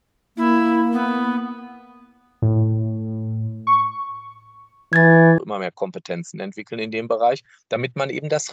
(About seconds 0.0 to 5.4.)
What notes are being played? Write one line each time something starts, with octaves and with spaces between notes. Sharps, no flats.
A#3 E4
B3
A2
C#6
E3 G#6 A6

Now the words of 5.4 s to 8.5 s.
immer mehr Kompetenzen entwickeln in dem Bereich, damit man eben das